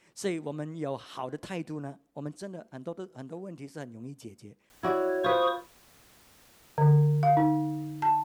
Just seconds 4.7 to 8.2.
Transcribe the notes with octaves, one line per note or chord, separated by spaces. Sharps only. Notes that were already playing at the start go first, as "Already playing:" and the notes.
E4 F#4 C#5 D5
F4 B4 C5 C#6 D#6
D3
F5
D#4
A5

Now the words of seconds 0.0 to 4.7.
所以我们有好的态度呢，我们真的很多的很多问题是很容易解决。